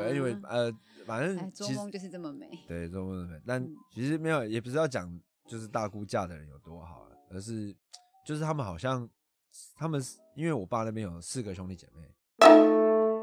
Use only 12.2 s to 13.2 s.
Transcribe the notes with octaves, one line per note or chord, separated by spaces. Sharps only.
A3 D#4 F4 E5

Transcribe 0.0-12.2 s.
对，因为呃，反正哎，做梦就是这么美。对中文的，但嗯其实没有，也不是要讲就是大姑嫁的人有多好了，而是就是他们好像他们是因为我爸那边有四个兄弟姐妹，